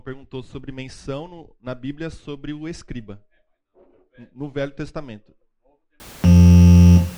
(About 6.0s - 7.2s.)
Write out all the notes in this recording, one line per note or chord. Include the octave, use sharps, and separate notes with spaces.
F2 F3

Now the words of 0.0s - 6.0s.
perguntou sobre menção no, na Bíblia sobre o escriba. No Velho Testamento.